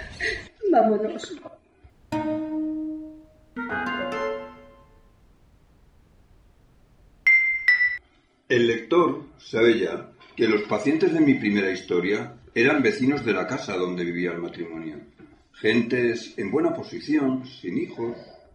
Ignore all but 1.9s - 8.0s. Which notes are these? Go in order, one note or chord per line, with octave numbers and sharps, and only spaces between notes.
D#4
B3 A#4
G#4 F#6 G6
F4 F5
C#5
A4 C6
C7
B6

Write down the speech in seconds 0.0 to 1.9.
Vámonos.